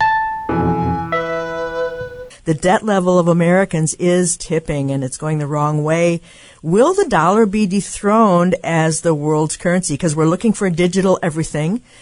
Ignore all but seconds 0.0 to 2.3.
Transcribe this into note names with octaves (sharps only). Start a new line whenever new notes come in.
A5
F2 B2 E3 G#5
B4 E5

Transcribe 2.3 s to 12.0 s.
The debt level of Americans is tipping, and it's going the wrong way. Will the dollar be dethroned as the world's currency? Because we're looking for digital everything.